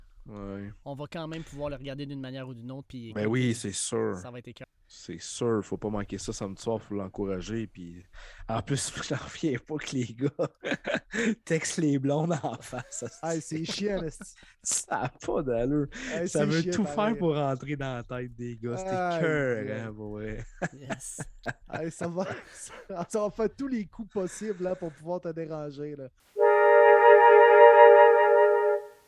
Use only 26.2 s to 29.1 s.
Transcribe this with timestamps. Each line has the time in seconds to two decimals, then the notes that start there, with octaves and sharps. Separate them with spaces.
26.37 G#4 A#4 D5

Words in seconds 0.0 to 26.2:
On va quand même pouvoir le regarder d'une manière ou d'une autre. Puis, ben oui, c'est sûr. Ça va être écœurant. C'est sûr, faut pas manquer ça samedi soir, faut l'encourager. Puis en plus, je n'en reviens pas que les gars textent les blondes en face. c'est chiant, Ça n'a pas d'allure. ça veut tout faire pour rentrer dans la tête des gars. C'était cœur, hein, pour vrai. Yes. ça, va, ça, va faire tous les coups possibles là, pour pouvoir te déranger.